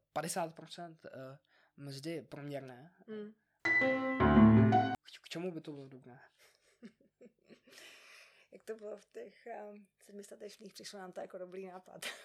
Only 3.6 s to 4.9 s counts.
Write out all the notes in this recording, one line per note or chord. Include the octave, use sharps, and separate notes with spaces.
B6
C4
D2
A2
C3
F#5